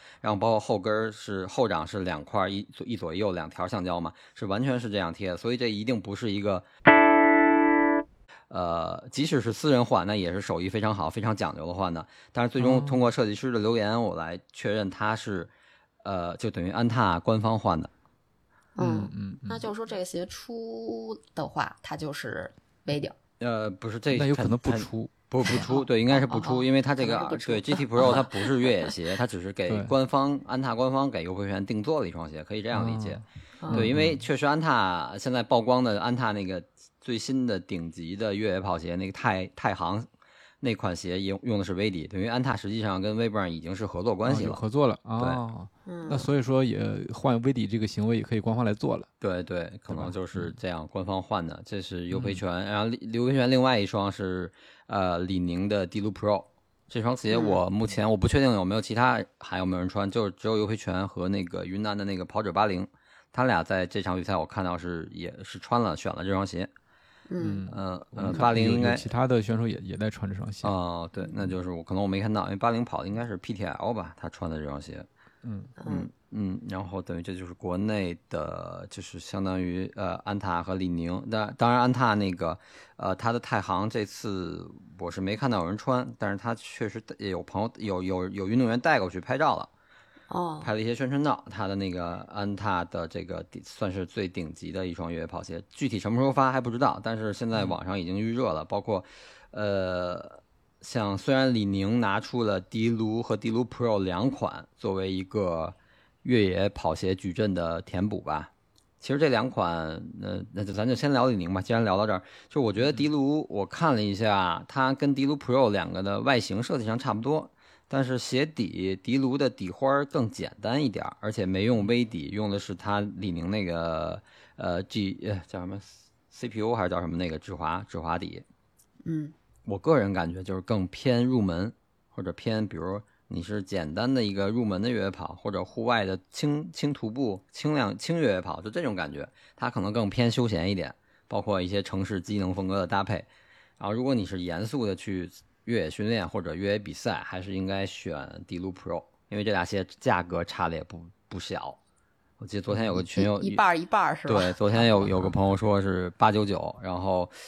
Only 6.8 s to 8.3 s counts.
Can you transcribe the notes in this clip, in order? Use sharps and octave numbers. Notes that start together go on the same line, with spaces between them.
D4 E4 A4